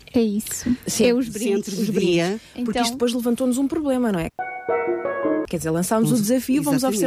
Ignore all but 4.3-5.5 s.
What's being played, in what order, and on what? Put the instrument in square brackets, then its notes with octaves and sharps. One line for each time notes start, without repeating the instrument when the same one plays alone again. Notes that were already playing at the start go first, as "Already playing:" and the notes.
[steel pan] F#5
A#4 E5 F#5
F4
C#5
D#4 A4 C6